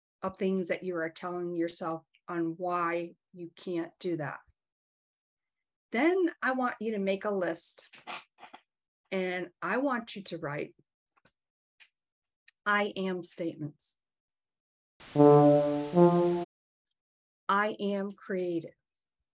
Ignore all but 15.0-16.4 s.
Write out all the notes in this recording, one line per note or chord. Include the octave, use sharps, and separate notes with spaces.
D3
F3